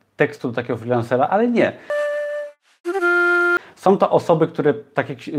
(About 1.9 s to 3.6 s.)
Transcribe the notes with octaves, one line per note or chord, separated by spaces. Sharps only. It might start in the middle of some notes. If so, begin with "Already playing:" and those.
Already playing: D5
F4
G4
F4